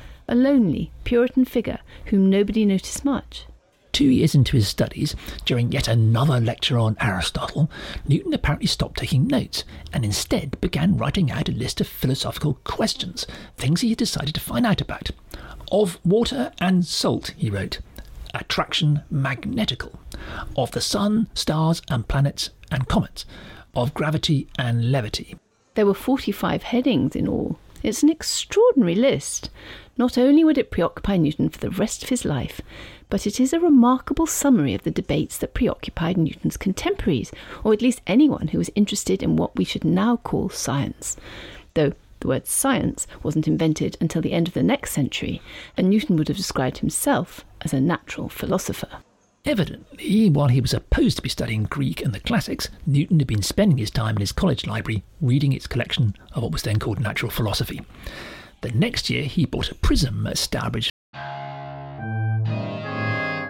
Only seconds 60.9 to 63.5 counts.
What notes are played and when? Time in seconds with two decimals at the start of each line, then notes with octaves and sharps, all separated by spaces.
61.15 C#2
61.98 A2 G5
62.45 G2 C3 D#3 G3 D#5
62.84 G2 C4 G#4 C#5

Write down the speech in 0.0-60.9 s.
a lonely, Puritan figure whom nobody noticed much. Two years into his studies, during yet another lecture on Aristotle, Newton apparently stopped taking notes and instead began writing out a list of philosophical questions, things he had decided to find out about. Of water and salt, he wrote, attraction magnetical, of the sun, stars and planets and comets, of gravity and levity. There were 45 headings in all. It's an extraordinary list. Not only would it preoccupy Newton for the rest of his life, but it is a remarkable summary of the debates that preoccupied Newton's contemporaries, or at least anyone who was interested in what we should now call science. Though the word science wasn't invented until the end of the next century, and Newton would have described himself as a natural philosopher. Evidently, while he was supposed to be studying Greek and the classics, Newton had been spending his time in his college library reading its collection of what was then called natural philosophy. The next year, he bought a prism at Stourbridge